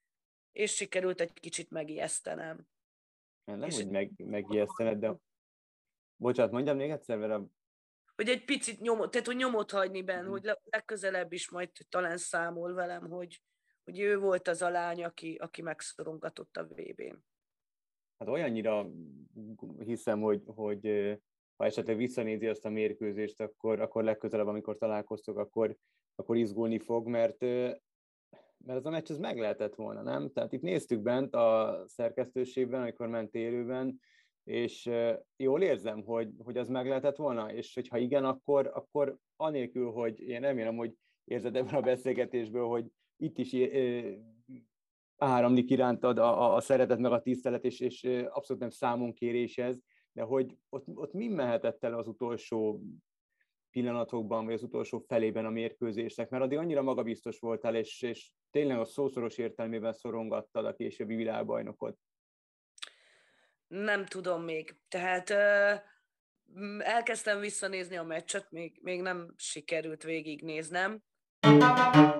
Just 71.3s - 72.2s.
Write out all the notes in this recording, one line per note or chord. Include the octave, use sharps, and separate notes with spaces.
D3 G#3
B3
B3
D3